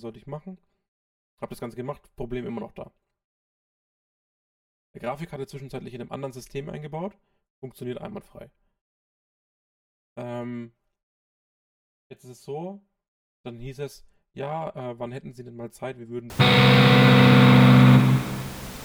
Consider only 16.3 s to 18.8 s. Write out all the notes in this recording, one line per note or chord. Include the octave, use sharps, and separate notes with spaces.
C2 B3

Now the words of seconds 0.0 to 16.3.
sollte ich machen. Hab das Ganze gemacht, Problem immer noch da. Der Grafik hatte zwischenzeitlich in einem anderen System eingebaut, funktioniert einwandfrei. Ähm, jetzt ist es so, dann hieß es, ja, äh, wann hätten Sie denn mal Zeit? Wir würden